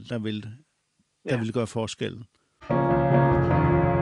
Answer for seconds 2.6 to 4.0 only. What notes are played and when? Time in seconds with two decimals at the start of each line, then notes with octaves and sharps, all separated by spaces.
2.69 C#3 F3 A#3 C#4
2.90 C#2
3.10 C#3 F3 A#3 C#4
3.31 F1
3.51 D#2 D#3 C#4 F4
3.71 F1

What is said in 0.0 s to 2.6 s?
der, ville, der ja. ville gøre forskellen.